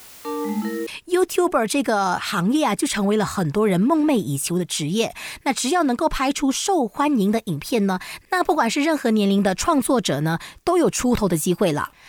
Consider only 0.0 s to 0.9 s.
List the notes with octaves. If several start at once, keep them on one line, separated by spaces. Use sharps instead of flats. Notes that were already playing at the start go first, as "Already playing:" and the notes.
D4 A#4 A5
G#3 A3
E4 A#4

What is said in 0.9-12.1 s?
，YouTuber 这个行业啊，就成为了很多人梦寐以求的职业。那只要能够拍出受欢迎的影片呢，那不管是任何年龄的创作者呢，都有出头的机会了。